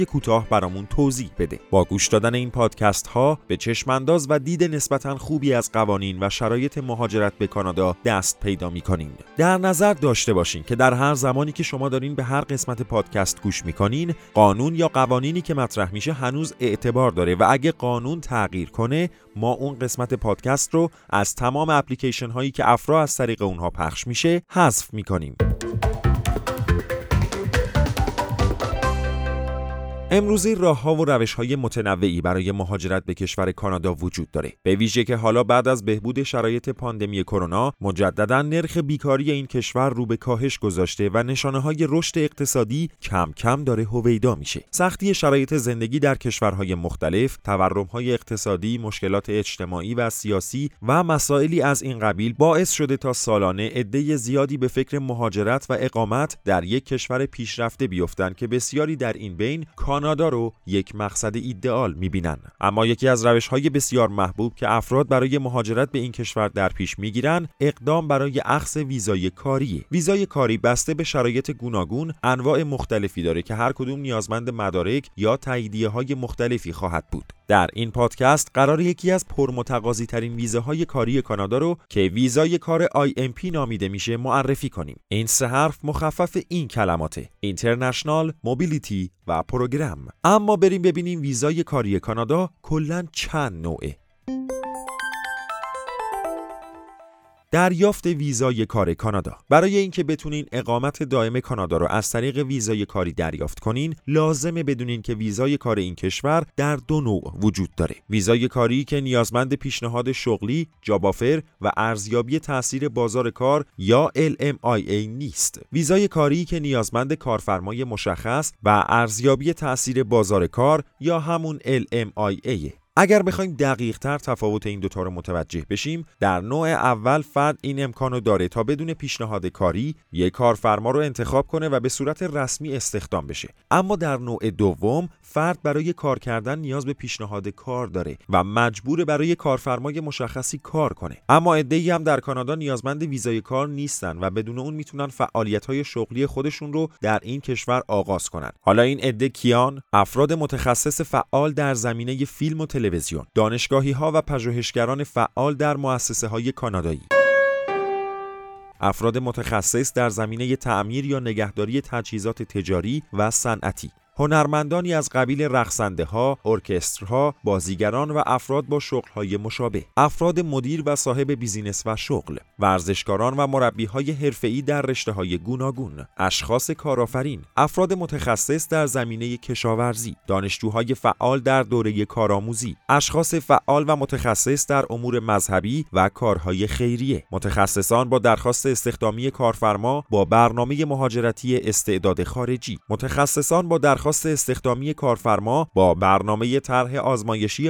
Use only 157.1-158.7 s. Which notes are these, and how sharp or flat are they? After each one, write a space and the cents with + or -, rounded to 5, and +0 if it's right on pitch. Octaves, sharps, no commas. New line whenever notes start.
C#5 -15
G4 +0